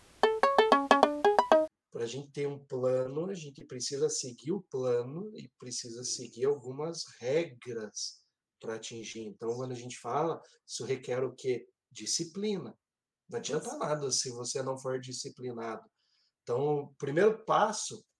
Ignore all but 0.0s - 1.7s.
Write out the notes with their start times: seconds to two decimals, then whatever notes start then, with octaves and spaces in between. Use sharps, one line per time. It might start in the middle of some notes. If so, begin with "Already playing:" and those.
0.23 A4
0.43 C#5
0.58 A4
0.72 C#4
0.91 C#4
1.03 D4
1.25 G#4
1.39 B5
1.52 D#4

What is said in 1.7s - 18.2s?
para a gente ter um plano, a gente precisa seguir o plano e precisa seguir algumas regras para atingir. Então, quando a gente fala, isso requer o quê? Disciplina. Não adianta nada se você não for disciplinado. Então, o primeiro passo